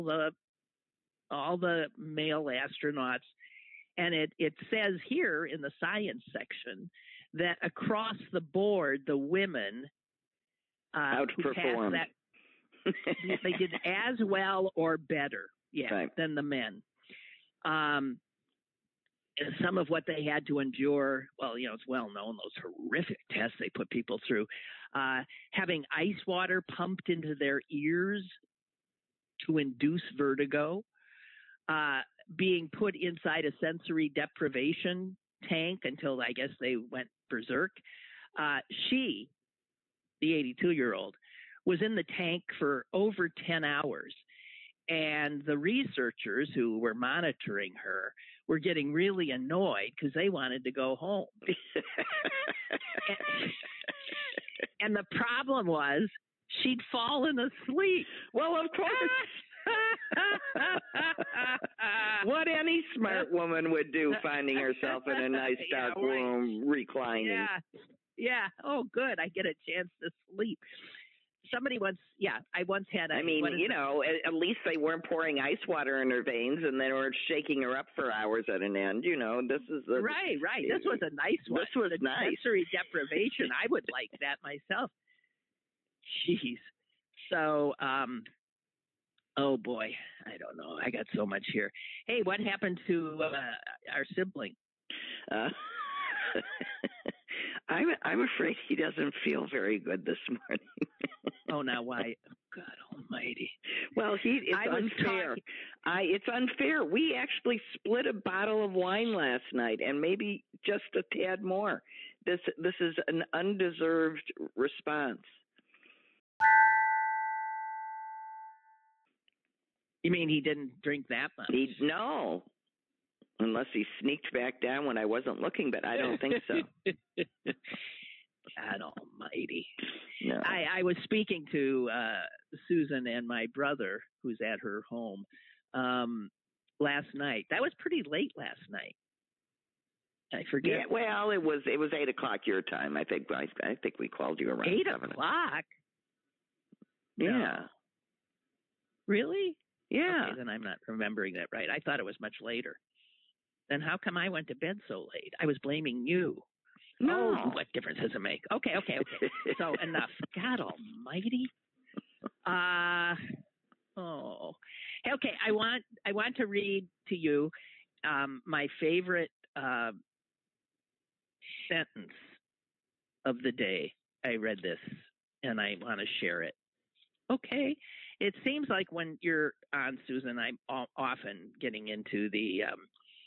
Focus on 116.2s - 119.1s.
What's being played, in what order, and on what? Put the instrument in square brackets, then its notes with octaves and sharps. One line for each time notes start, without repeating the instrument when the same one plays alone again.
[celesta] A5 F#6 G6 A6 B6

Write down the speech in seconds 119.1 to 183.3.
You mean he didn't drink that much? He no, unless he sneaked back down when I wasn't looking, but I don't think so. God Almighty! No. I, I was speaking to uh, Susan and my brother, who's at her home, um, last night. That was pretty late last night. I forget. Yeah, well, it was it was eight o'clock your time. I think I, I think we called you around eight o'clock. Yeah. Really? yeah. Okay, then I'm not remembering that right. I thought it was much later. Then how come I went to bed so late? I was blaming you. No. Oh, what difference does it make? Okay, okay, okay. so enough. God Almighty. Uh oh. Okay, I want I want to read to you um, my favorite uh, sentence of the day. I read this and I want to share it. Okay. It seems like when you're on, Susan, I'm often getting into the, um,